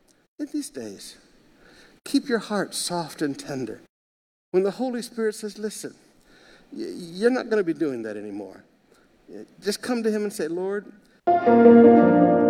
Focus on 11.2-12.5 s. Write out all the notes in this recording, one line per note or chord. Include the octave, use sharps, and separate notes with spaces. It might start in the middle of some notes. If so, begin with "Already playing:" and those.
F4
A#3
A#3
D4
F3
D4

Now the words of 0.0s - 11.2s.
In these days, Keep your heart soft and tender. When the Holy Spirit says, listen, you're not going to be doing that anymore. Just come to Him and say, Lord,